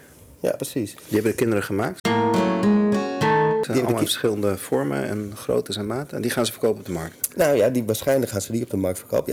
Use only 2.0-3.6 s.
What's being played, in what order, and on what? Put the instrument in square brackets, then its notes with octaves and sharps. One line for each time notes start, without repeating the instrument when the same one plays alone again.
[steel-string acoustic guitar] A2 [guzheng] A#3
[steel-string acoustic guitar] F#3 A3 C#4
G#3
C#4 F#4
[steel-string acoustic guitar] D#3 [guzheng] A3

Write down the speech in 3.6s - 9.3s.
Ze allemaal verschillende vormen en groottes en maten. En die gaan ze verkopen op de markt. Nou ja, die, waarschijnlijk gaan ze die op de markt verkopen.